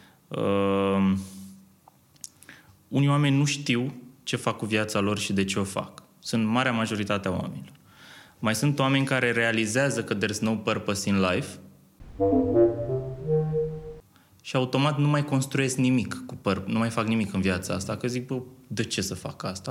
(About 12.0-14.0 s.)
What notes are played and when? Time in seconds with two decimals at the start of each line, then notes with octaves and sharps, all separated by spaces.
12.19 G2
12.32 F2
12.43 G2
12.53 A#2
12.88 C3
13.22 D#3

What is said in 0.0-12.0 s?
Uh, unii oameni nu știu ce fac cu viața lor și de ce o fac. Sunt marea majoritate a oamenilor. Mai sunt oameni care realizează că there's no purpose in life